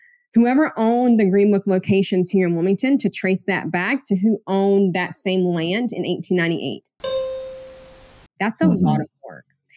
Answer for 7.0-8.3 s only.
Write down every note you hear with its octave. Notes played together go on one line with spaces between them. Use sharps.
C5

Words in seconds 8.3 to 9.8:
That's a mm-hmm. lot of work.